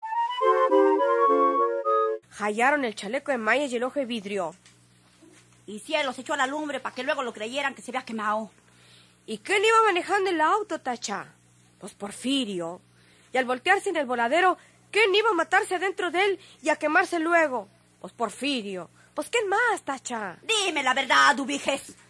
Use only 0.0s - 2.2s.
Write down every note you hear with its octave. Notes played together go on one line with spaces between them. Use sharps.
A5
A#5
B5
F#4 A4 C5 C6
C6
D#4 G4 C5 B5
A#5
F4 A#4 C#5 B5
C6
C#6
C#4 F4 A4 C5
F4 A#4 C#5
F4 A4 C#5 D#6